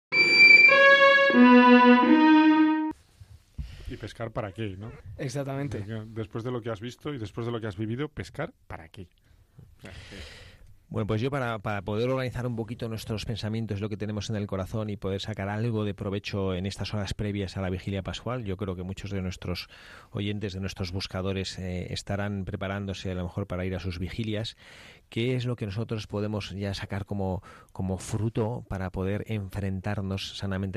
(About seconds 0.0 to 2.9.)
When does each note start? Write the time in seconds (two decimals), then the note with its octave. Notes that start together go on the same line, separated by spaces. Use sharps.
0.15 D7
0.69 C#5
1.33 B3
2.06 D#4